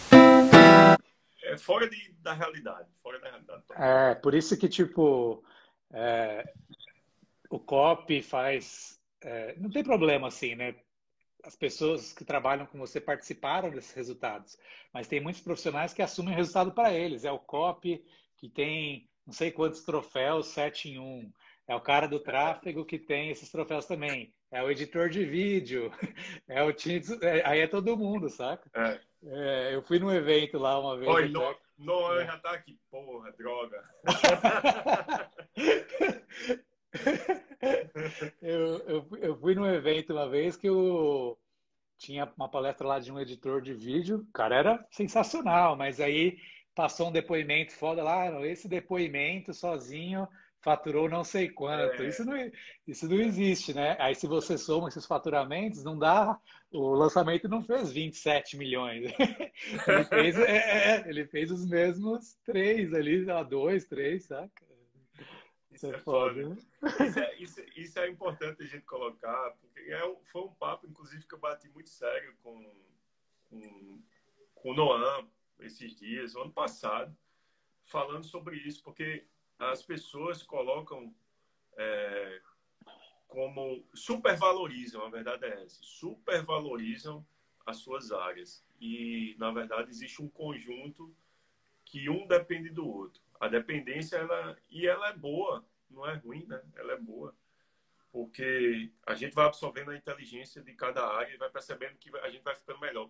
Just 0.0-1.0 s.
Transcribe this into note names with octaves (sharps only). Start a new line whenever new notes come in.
C4 E4
E3 F#3 G3 B3 E4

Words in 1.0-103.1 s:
É fora de, da realidade. Fora da realidade. É, por isso que, tipo, é, o COP faz. É, não tem problema assim, né? As pessoas que trabalham com você participaram desses resultados, mas tem muitos profissionais que assumem o resultado para eles. É o COP que tem não sei quantos troféus, 7 em 1. É o cara do tráfego que tem esses troféus também. É o editor de vídeo. É o time. É, aí é todo mundo, saca? É. É, eu fui num evento lá uma vez. Oi, no, Noan já tá aqui. Porra, droga. eu, eu, eu fui num evento uma vez que eu tinha uma palestra lá de um editor de vídeo, o cara era sensacional, mas aí passou um depoimento foda lá, esse depoimento sozinho faturou não sei quanto. É. Isso, não, isso não existe, né? Aí se você soma esses faturamentos, não dá. O lançamento não fez 27 milhões. ele, fez, é, é, é, ele fez os mesmos três ali, dois, três, saca? Isso é, foda. Né? Isso é, isso, isso é importante a gente colocar, porque é, foi um papo, inclusive, que eu bati muito sério com, com, com o Noam esses dias, ano passado, falando sobre isso, porque as pessoas colocam é, como supervalorizam, a verdade é essa, supervalorizam as suas áreas. E, na verdade, existe um conjunto que um depende do outro. A dependência, ela, e ela é boa, não é ruim, né? Ela é boa. Porque a gente vai absorvendo a inteligência de cada área e vai percebendo que a gente vai ficando melhor.